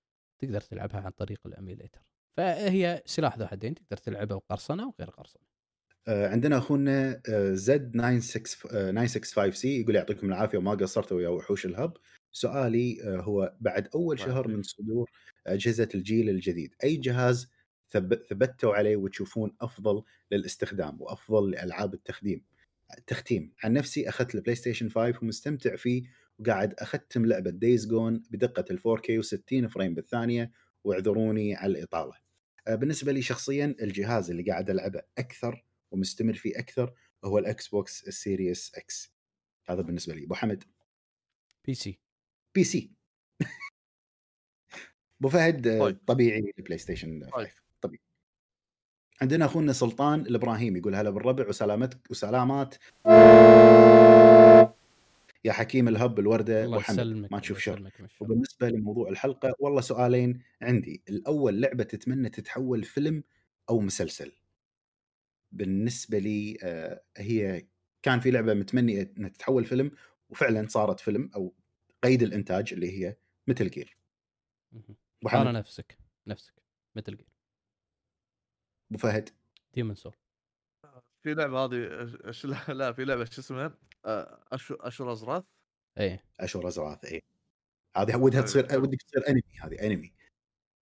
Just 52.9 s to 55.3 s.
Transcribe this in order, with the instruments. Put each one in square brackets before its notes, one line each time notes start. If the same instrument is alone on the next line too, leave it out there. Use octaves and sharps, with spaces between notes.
[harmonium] A#2 A3 F4 E5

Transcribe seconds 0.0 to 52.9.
تقدر تلعبها عن طريق ال emulator. فهي سلاح ذو حدين تقدر تلعبها بقرصنة وغير قرصنة. آه عندنا أخونا Z965C يقول يعطيكم العافية وما قصرتوا ويا وحوش ال Hub. سؤالي آه هو بعد أول شهر من صدور أجهزة الجيل الجديد أي جهاز ثبتوا عليه وتشوفون أفضل للاستخدام وأفضل لألعاب التخديم؟ التختيم عن نفسي أخذت ال PlayStation 5 ومستمتع فيه وقاعد أختم لعبة Days Gone بدقة ال 4K و 60 frame بالثانية واعذروني على الإطالة. آه، بالنسبة لي شخصيا الجهاز اللي قاعد ألعبه أكثر ومستمر فيه أكثر هو ال Xbox ال Series X. هذا بالنسبة لي. أبو حمد؟ PC. PC. أبو فهد آه، طيب. طبيعي ال PlayStation 5 طبيعي عندنا أخونا سلطان الابراهيم يقول هلا بالربع وسلامتك وسلامات